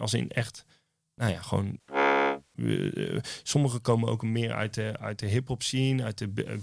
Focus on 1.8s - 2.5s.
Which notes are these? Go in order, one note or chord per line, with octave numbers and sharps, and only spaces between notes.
C#2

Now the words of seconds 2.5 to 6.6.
eh, eh, sommigen komen ook meer uit de, uit de hip-hop scene, uit de be-